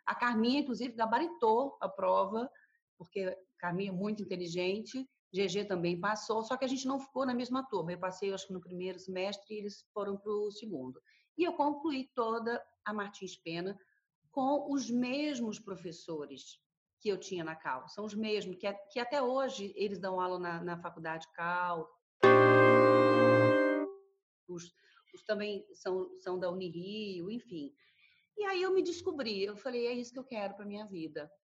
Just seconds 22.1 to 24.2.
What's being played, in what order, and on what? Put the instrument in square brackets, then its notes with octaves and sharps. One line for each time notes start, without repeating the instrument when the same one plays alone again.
[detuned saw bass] A#2 [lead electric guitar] D4 D#4 [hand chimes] G4 [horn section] C5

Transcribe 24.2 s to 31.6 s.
os, os também são, são da Unirio, enfim. E aí eu me descobri, eu falei, é isso que eu quero para minha vida.